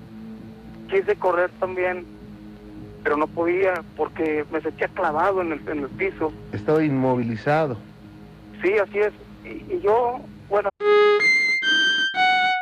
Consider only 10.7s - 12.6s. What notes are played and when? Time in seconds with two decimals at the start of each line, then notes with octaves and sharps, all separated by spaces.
10.83 G#4
11.22 C7
11.64 G6
12.16 F#5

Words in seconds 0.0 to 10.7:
quise correr también, pero no podía porque me sentía clavado en el, en el piso. Estaba inmovilizado. Sí, así es. Y, y yo, bueno,